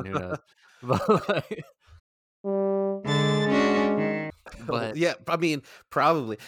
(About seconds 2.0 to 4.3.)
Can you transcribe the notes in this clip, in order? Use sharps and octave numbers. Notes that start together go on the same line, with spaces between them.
G3
D3 G#3 A6
C#4 D4 F#4
D#3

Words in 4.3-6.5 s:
but yeah, I mean, probably.